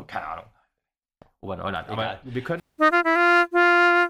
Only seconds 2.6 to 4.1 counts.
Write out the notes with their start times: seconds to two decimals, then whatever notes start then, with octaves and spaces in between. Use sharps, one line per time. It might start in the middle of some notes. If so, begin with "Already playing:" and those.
2.79 D#4
2.92 F4
3.04 E4
3.16 F4
3.53 F4